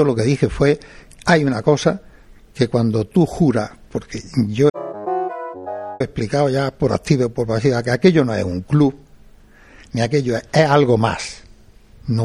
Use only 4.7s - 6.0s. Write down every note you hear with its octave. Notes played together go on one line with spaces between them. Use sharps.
C#3 F3 E4 D5
G#2 G#3
F3 F4 F#4
E4 F4 B4
F#2
G2 D#5 F#5 G#5